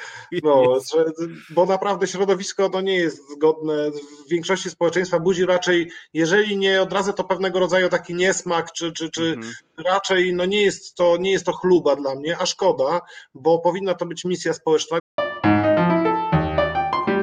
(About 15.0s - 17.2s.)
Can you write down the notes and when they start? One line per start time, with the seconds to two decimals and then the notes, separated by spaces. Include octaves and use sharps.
15.18 D5
15.44 G#2
15.63 D#4
15.77 F3
15.90 E4
16.05 A4
16.32 D#2
16.58 D5
16.75 G5
16.93 C6
17.07 G3